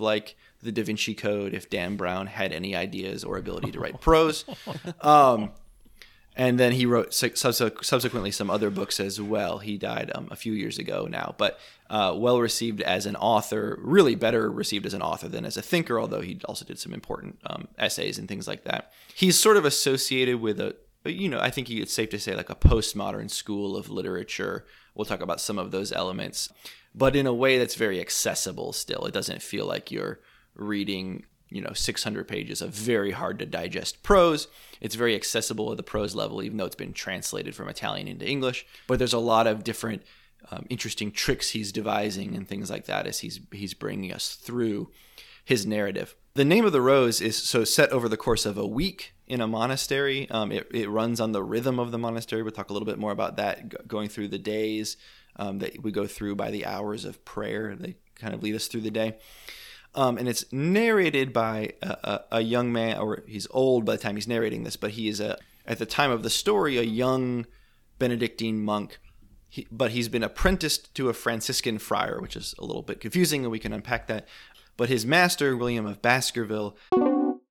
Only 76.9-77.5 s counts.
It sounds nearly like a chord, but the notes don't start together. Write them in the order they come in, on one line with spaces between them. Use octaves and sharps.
F#4 B3 D4 C4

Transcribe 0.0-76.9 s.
like the Da Vinci Code if Dan Brown had any ideas or ability to write prose. Um, and then he wrote subsequently some other books as well. He died um, a few years ago now, but uh, well received as an author, really better received as an author than as a thinker, although he also did some important um, essays and things like that. He's sort of associated with a, you know, I think it's safe to say like a postmodern school of literature. We'll talk about some of those elements. but in a way that's very accessible still. It doesn't feel like you're reading, you know, 600 pages of very hard to digest prose. It's very accessible at the prose level, even though it's been translated from Italian into English. But there's a lot of different um, interesting tricks he's devising and things like that as he's he's bringing us through his narrative. The name of the rose is so set over the course of a week in a monastery. Um, it, it runs on the rhythm of the monastery. We'll talk a little bit more about that g- going through the days um, that we go through by the hours of prayer. They kind of lead us through the day. Um, and it's narrated by a, a, a, young man, or he's old by the time he's narrating this, but he is a at the time of the story a young Benedictine monk. He, but he's been apprenticed to a Franciscan friar, which is a little bit confusing, and we can unpack that. But his master, William of Baskerville,